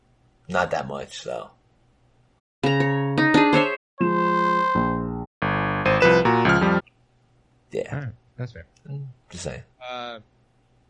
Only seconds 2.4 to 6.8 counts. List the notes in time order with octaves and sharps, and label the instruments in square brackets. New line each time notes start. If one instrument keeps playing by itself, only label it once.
[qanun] C#3 A#5
C#5
D#4
D4 G#4
C5 C#5 E5 C6
[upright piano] F3 G#3 E7 [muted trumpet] C5
[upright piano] A#1
[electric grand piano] G1
G#1 C5 D#7
C2 F3 B4 E7
A#2 F#4 A#5
C#2 F3 F6
F2 F3 G3